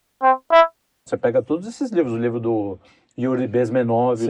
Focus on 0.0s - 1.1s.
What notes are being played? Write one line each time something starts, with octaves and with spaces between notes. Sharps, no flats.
C4
E4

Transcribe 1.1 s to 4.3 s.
Você pega todos esses livros, o livro do Yuri Bezmenov, o Sim.